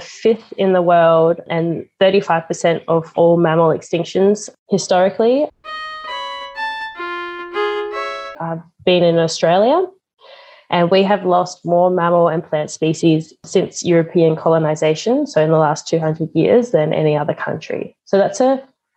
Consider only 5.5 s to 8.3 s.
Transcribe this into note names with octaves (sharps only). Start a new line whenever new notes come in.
D#5
C#5 B5
A5
F4
F4 G#4
C#5 E5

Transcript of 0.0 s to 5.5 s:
fifth in the world, and 35% of all mammal extinctions historically